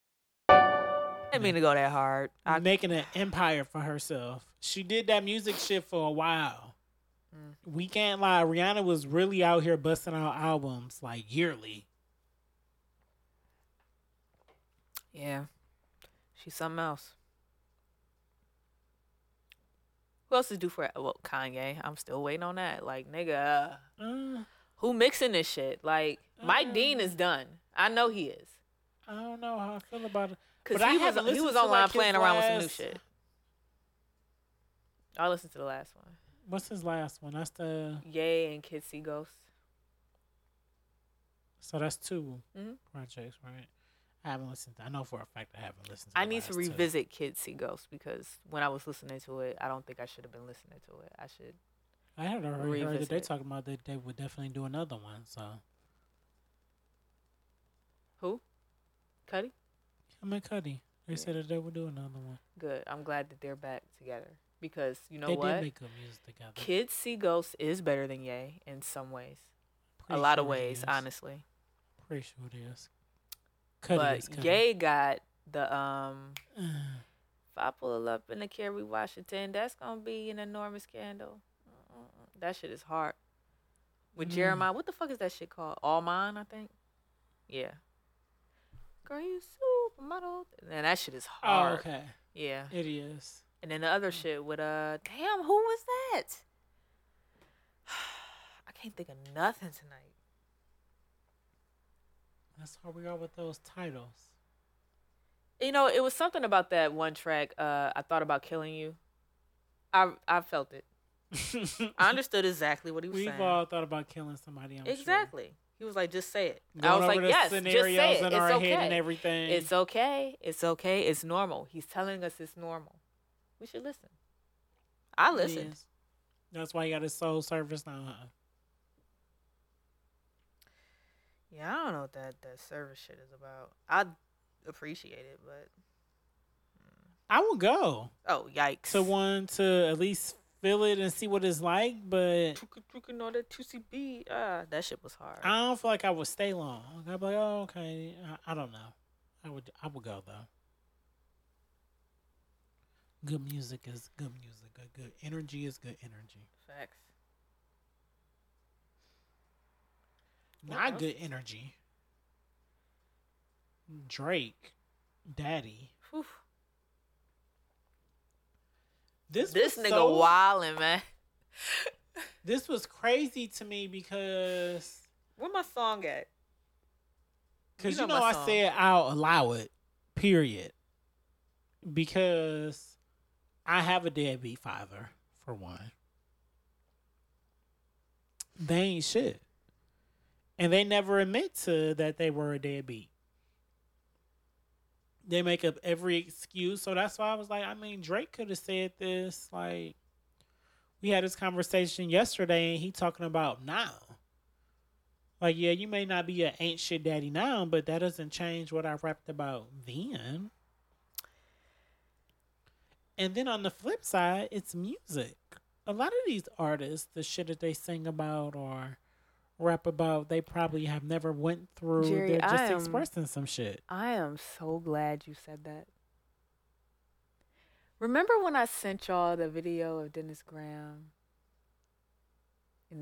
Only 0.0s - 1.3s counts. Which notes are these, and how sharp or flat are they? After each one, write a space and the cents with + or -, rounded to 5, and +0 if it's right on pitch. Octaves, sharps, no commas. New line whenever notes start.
D5 -5 F#5 +10